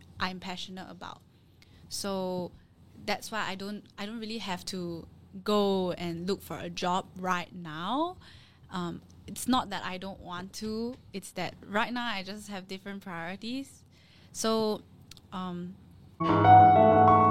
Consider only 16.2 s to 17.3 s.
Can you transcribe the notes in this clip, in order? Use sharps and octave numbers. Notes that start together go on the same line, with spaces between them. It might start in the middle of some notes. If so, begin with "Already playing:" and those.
Already playing: E3 C#6
G#2
G#2 F#5
G#2
A3 E5
G#2 F#5
C#6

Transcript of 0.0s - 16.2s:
I'm passionate about. So that's why I don't I don't really have to go and look for a job right now. Um, it's not that I don't want to. It's that right now I just have different priorities. So, um,